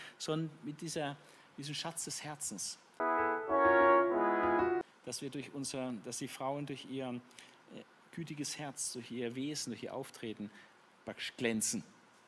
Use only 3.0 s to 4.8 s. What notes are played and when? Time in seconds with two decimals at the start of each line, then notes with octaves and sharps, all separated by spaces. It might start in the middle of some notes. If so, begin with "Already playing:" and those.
Already playing: B3 E4 G#4
3.18 A4
3.49 C#4 E4 F#4 A#4 C#5
3.65 F4
3.81 F4
4.12 G#3 B3 E4 G#4 B4
4.43 F4
4.59 F#4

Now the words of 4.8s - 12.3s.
dass wir durch unser, dass die Frauen durch ihr gütiges Herz, durch ihr Wesen, durch ihr Auftreten glänzen.